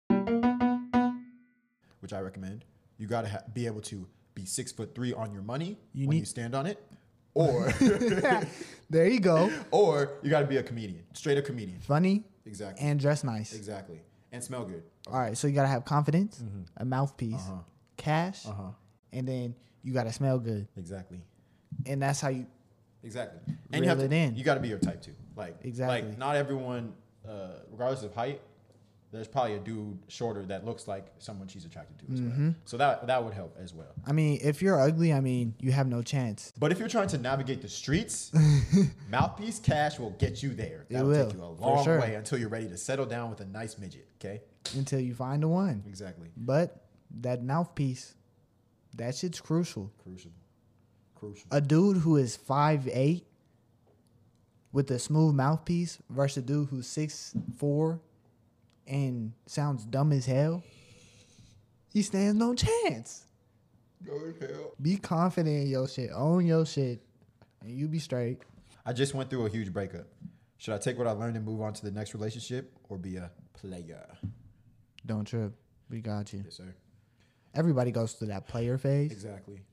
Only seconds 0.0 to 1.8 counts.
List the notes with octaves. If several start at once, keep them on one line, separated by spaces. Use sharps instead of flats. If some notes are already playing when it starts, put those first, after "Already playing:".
G3
A#3
B3
B3
B3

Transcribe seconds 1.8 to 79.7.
which I recommend. You gotta ha- be able to be six foot three on your money You when need- you stand on it, or there you go. or you gotta be a comedian, straight a comedian. Funny Exactly. and dress nice. Exactly, and smell good. All right, so you gotta have confidence, a mouthpiece, Uh-huh. cash, Uh-huh. and then you gotta smell good, Exactly. and that's how you. Exactly. And you have it to, in. You got to be your type too. Like Exactly. Like not everyone, uh, regardless of height, there's probably a dude shorter that looks like someone she's attracted to as Mm-hmm. well. So that that would help as well. I mean, if you're ugly, I mean, you have no chance. But if you're trying to navigate the streets, mouthpiece cash will get you there. It That'll take you a long sure. way until you're ready to settle down with a nice midget. Okay. until you find the one. Exactly. But that mouthpiece, that shit's crucial. Crucial. Crucial. A dude who is five eight with a smooth mouthpiece versus a dude who's six four and sounds dumb as hell, he stands no chance. Go to hell. Be confident in your shit. Own your shit. And you be straight. I just went through a huge breakup. Should I take what I learned and move on to the next relationship, or be a player? Don't trip. We got you. Yes, sir. Everybody goes through that player phase, Exactly.